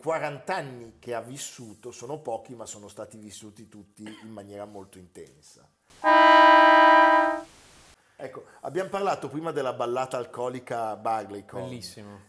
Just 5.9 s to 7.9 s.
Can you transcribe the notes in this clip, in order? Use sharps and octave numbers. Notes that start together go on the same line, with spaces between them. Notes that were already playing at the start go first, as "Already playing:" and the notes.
D#4 E4 G5 B5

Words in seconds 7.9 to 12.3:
Ecco, abbiamo parlato prima della ballata alcolica Barleycorn. Bellissimo.